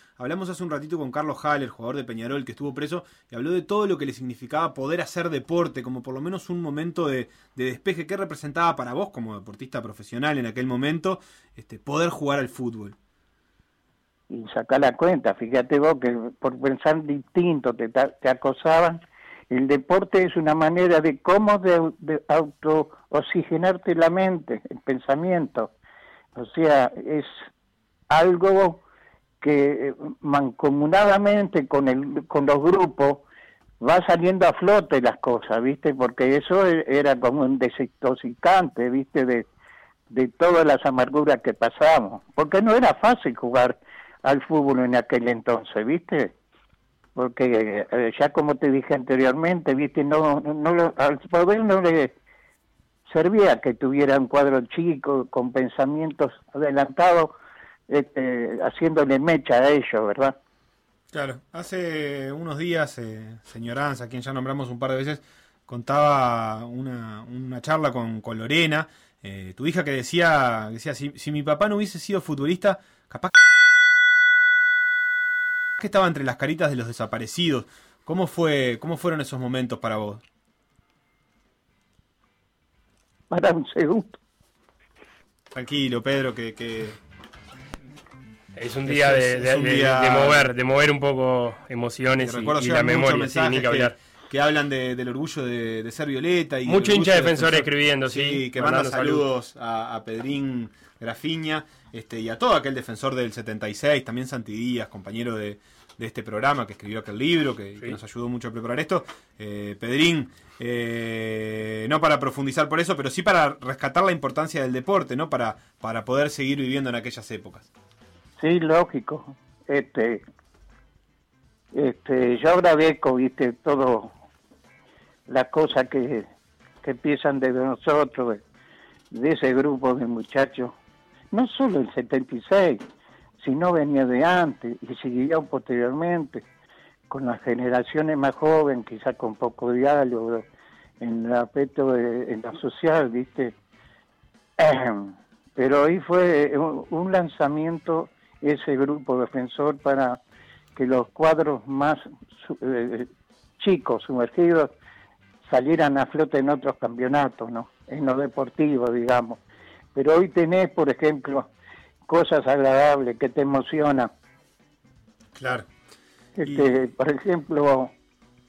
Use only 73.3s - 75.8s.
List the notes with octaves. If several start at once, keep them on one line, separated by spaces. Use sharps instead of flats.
F#6 B6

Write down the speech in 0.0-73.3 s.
Hablamos hace un ratito con Carlos Haller, jugador de Peñarol, que estuvo preso, y habló de todo lo que le significaba poder hacer deporte, como por lo menos un momento de, de despeje. ¿Qué representaba para vos como deportista profesional en aquel momento este, poder jugar al fútbol? y sacar la cuenta. Fíjate vos que por pensar distinto te, te acosaban. El deporte es una manera de cómo de, de auto-oxigenarte la mente, el pensamiento. O sea, es algo que eh, mancomunadamente con, el, con los grupos va saliendo a flote las cosas, ¿viste? Porque eso e- era como un desintoxicante, ¿viste? De, de todas las amarguras que pasamos. Porque no era fácil jugar al fútbol en aquel entonces, ¿viste? Porque eh, ya como te dije anteriormente, ¿viste? No, no al poder no le servía que tuviera un cuadro chico con pensamientos adelantados, este, haciéndole mecha a ellos, ¿verdad? Claro, hace unos días, eh, señor Anza, a quien ya nombramos un par de veces, contaba una, una charla con, con Lorena, eh, tu hija que decía, decía si, si mi papá no hubiese sido futbolista, capaz